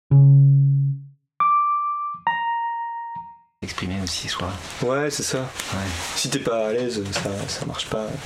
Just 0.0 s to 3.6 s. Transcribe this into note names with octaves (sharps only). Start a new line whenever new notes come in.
C#3
D6
A#5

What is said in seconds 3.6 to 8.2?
exprimer aussi. Soit... Ouais, c'est ça. Ouais. Si t'es pas à l'aise, ça, ça marche pas.